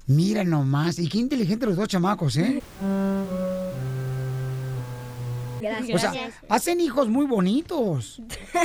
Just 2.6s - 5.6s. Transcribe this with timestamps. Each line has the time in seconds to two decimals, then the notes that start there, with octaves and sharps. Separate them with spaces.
2.78 G3
3.28 F#3
3.77 C3
4.76 B2
5.24 B2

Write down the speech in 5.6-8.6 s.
Gracias. O sea, Gracias. hacen hijos muy bonitos